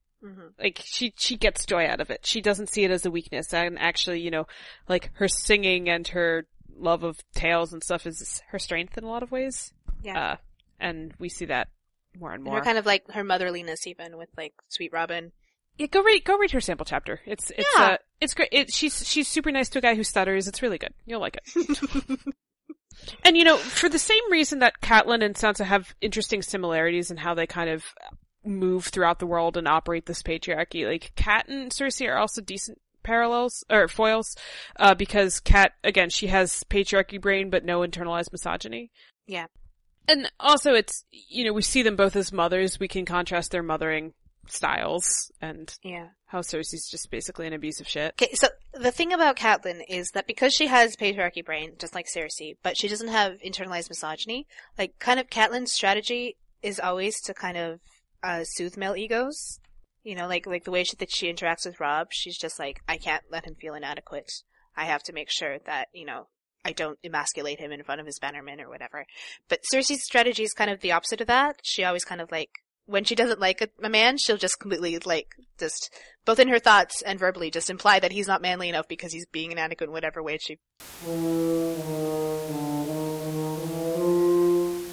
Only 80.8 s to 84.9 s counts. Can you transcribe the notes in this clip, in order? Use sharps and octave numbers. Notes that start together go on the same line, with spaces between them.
E3
D#3
D3
D#3
D#3
E3
F3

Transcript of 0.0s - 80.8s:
Mhm. Like, she, she gets joy out of it. She doesn't see it as a weakness. And actually, you know, like her singing and her love of tales and stuff is her strength in a lot of ways. yeah. Uh, and we see that more and And more. her kind of like her motherliness even with like Sweet Robin. Yeah, go read go read her sample chapter. It's it's Yeah. uh, it's great. It, she's she's super nice to a guy who stutters. It's really good. You'll like it. and you know, for the same reason that Catelyn and Sansa have interesting similarities in how they kind of move throughout the world and operate this patriarchy, like Cat and Cersei are also decent parallels or foils, uh, because Cat again she has patriarchy brain but no internalized misogyny. Yeah. And also it's, you know, we see them both as mothers. We can contrast their mothering styles and Yeah. how Cersei's just basically an abusive shit. Okay, so the thing about Catelyn is that because she has patriarchy brain, just like Cersei, but she doesn't have internalized misogyny, like kind of Catelyn's strategy is always to kind of uh, soothe male egos. You know, like like the way she, that she interacts with Robb, she's just like, I can't let him feel inadequate. I have to make sure that you know I don't emasculate him in front of his bannermen or whatever. But Cersei's strategy is kind of the opposite of that. She always kind of like when she doesn't like a, a man, she'll just completely like just both in her thoughts and verbally just imply that he's not manly enough because he's being inadequate in whatever way she